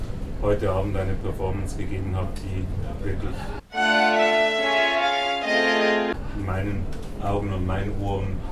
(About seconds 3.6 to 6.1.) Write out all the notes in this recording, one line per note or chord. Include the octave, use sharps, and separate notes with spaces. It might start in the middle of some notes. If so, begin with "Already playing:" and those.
A3 D4 F4 F#5
E5
C#4 F4 G#4
F5
A3 C4 F4 G#4 D#5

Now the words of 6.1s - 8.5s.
in meinen Augen und meinen Ohren